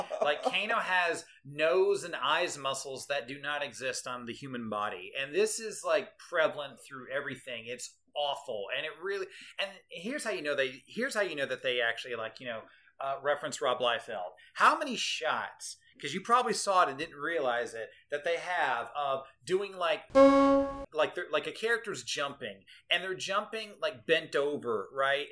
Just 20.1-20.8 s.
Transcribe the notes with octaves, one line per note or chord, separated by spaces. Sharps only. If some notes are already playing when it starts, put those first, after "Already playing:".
C#4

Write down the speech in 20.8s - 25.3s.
like they're like a character's jumping and they're jumping like bent over, right?